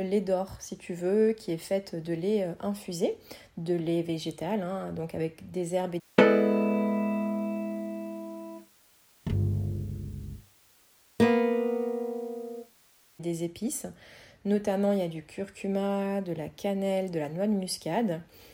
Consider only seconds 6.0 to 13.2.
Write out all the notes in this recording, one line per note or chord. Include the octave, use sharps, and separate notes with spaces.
G#3 B3 E4 A4 B4 D5
G1 C#2
A#3 B3